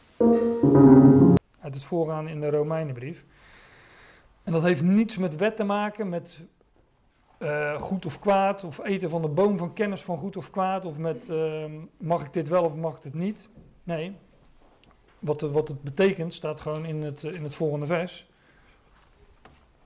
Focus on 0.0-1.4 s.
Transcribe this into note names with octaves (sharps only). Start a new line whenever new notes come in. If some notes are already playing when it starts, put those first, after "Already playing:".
A#3
C#3
C#3
C3
C3
C#3
F3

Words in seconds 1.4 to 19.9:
Uit het voorgaande in de Romeinenbrief. En dat heeft niets met wet te maken, met uh, goed of kwaad, of eten van de boom van kennis van goed of kwaad, of met uh, mag ik dit wel of mag ik dit niet. Nee, wat, het, wat het betekent staat gewoon in het, in het volgende vers.